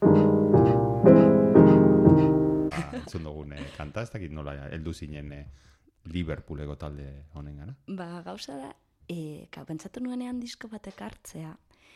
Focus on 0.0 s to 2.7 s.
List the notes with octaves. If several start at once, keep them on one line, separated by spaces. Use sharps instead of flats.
G2 D#3 G#3
C2 A#2 G3
G2 E3 G#3 C4 E4
F2 C3 D#3 G#3
C2 C3 D#3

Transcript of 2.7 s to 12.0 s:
entzun dugun eh, kanta, ez dakit nola heldu zinen Liverpooleko talde honen gara. Ba, gauza da, e, ka, pentsatu nuenean disko batek hartzea,